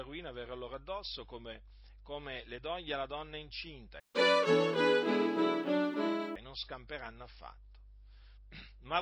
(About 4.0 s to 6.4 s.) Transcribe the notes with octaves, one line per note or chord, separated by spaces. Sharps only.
F#3 C#4 B4 D5
E3 B3 D4 A4 C#5
E3 B3 D4 G#4 B4
D3 G#3 B3 D4 E4 G#4
D3 F#3 B3 D4 E4
F#3 C#4 D4
G#3 D4 E4